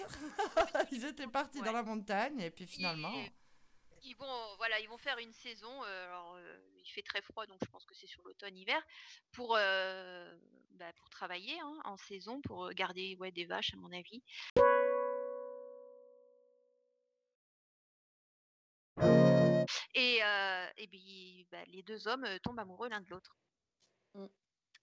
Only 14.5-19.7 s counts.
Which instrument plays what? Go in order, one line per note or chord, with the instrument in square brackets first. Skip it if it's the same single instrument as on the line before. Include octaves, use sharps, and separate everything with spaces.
[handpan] B4 C#5
[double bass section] C#3 F3 A#3 [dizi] D#5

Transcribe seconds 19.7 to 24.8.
Et, et puis, bah, les deux hommes tombent amoureux l'un de l'autre. Mm.